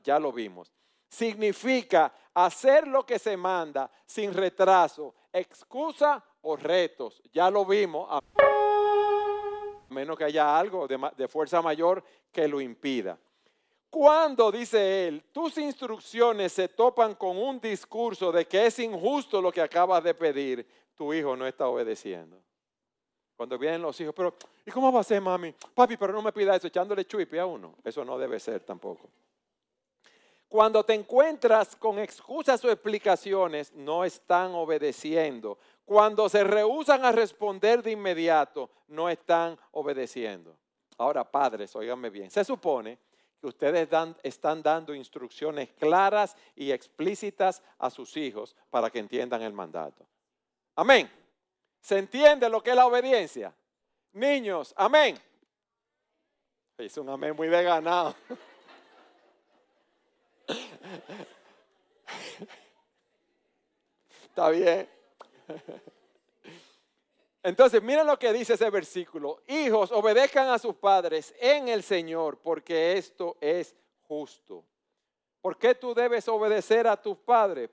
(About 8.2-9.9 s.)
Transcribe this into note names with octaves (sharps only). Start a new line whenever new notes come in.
G#4 C#5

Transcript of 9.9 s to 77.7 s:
menos que haya algo de, fuerza mayor que lo impida. Cuando, dice él, tus instrucciones se topan con un discurso de que es injusto lo que acabas de pedir, tu hijo no está obedeciendo. Cuando vienen los hijos, pero ¿y cómo va a ser, mami? Papi, pero no me pida eso, echándole chuipi a uno. Eso no debe ser tampoco. Cuando te encuentras con excusas o explicaciones, no están obedeciendo. Cuando se rehusan a responder de inmediato, no están obedeciendo. Ahora, padres, óiganme bien, se supone que ustedes están dando instrucciones claras y explícitas a sus hijos para que entiendan el mandato. Amén. ¿Se entiende lo que es la obediencia? Niños, amén. Es un amén muy de ganado. Está bien. Entonces, miren lo que dice ese versículo. Hijos, obedezcan a sus padres en el Señor, porque esto es justo. ¿Por qué tú debes obedecer a tus padres?